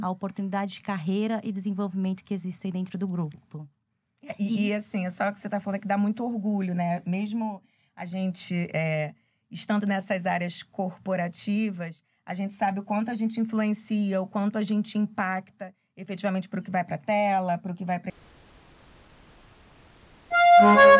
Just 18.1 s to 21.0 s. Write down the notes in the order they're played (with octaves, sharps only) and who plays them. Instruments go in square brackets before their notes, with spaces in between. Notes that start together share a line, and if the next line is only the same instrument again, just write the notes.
[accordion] F5
G#3
C#5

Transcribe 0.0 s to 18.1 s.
a oportunidade de carreira e desenvolvimento que existem dentro do grupo. E, e assim, é só que você está falando que dá muito orgulho, né? Mesmo a gente é, estando nessas áreas corporativas, a gente sabe o quanto a gente influencia, o quanto a gente impacta efetivamente para o que vai para a tela, para o que vai para